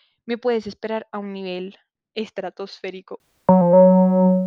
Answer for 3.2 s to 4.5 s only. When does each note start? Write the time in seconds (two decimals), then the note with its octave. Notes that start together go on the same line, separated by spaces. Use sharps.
3.49 F#3
3.61 F3
3.73 F#3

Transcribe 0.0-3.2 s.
me puede desesperar a un nivel estratosférico.